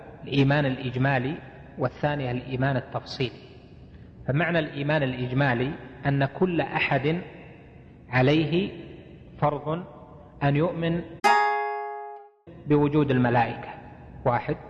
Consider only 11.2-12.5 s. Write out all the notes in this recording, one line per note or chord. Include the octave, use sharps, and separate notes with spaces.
G#4 F5 A#5 C#6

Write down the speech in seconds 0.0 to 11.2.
الإيمان الإجمالي والثانية الإيمان التفصيلي. فمعنى الإيمان الإجمالي أن كل أحد عليه فرض أن يؤمن